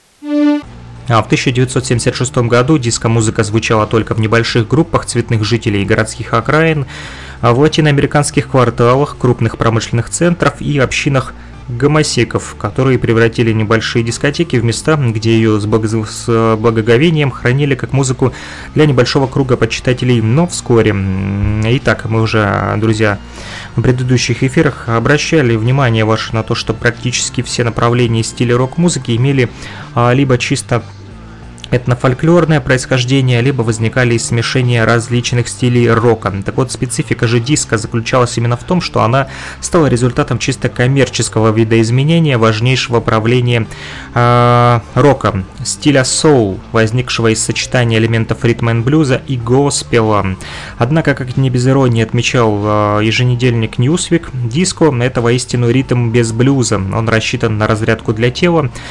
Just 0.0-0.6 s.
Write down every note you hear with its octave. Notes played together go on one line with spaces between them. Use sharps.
D4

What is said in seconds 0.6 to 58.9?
А в 1976 году диско-музыка звучала только в небольших группах цветных жителей городских окраин, в латиноамериканских кварталах, крупных промышленных центрах и общинах гомосеков, которые превратили небольшие дискотеки в места, где ее с, бог... с благоговением хранили как музыку для небольшого круга почитателей, но вскоре. Итак, мы уже, друзья, в предыдущих эфирах обращали внимание ваше на то, что практически все направления стиля рок-музыки имели а, либо чисто этнофольклорное происхождение, либо возникали из смешения различных стилей рока. Так вот, специфика же диска заключалась именно в том, что она стала результатом чисто коммерческого видоизменения важнейшего правления э, рока, стиля соул, возникшего из сочетания элементов ритма и блюза и госпела. Однако, как не без иронии отмечал э, еженедельник Newsweek, диско– это воистину ритм без блюза. Он рассчитан на разрядку для тела,